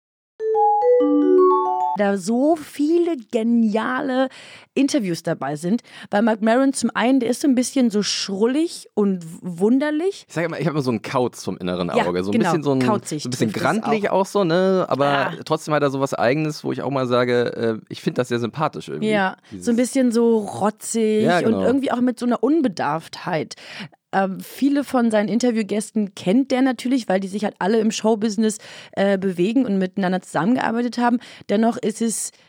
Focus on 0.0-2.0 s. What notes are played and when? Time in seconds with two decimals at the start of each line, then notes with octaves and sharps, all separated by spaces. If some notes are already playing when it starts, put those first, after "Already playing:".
0.40 A4
0.54 G#5
0.82 B4
1.00 D4
1.22 F#4
1.38 C#6
1.51 A5
1.65 F#5
1.80 A5